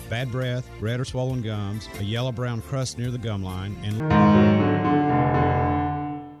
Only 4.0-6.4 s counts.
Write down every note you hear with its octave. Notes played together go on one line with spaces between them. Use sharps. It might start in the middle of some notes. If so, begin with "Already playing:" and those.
Already playing: D#3
G#2
F#3
D3
D3
F1
D3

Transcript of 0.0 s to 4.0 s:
Bad breath, red or swollen gums, a yellow brown crust near the gum line, and